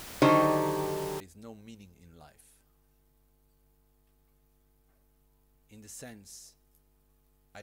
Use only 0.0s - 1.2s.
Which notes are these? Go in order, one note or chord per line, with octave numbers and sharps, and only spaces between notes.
D3 D#3 F#3 D#4 G4 C5